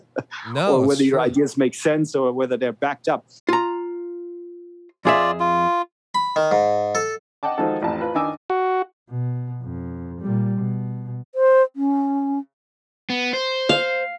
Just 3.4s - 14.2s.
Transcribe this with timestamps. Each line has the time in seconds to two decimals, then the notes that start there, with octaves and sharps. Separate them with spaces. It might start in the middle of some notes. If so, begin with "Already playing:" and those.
3.49 F4 A#5
5.05 F2 F4 G#4 D5 E5
5.40 F4
6.15 B5
6.36 D#3
6.51 G#2
6.95 A4
7.43 D#5 F#5 G5 A5 D6
7.58 D#3 F3 G#3 F#4 A4
7.82 A1 F2 A5
8.01 F4 B4
8.15 D#3 D4 D#4 G#5 D6 E6
8.50 F#4
9.10 B2
9.63 F2
10.21 A#2 G3
10.59 B2
11.35 C5
11.76 C#4
13.10 B3
13.33 C5
13.69 F5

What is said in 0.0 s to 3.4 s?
no, or whether your ideas make sense or whether they're backed up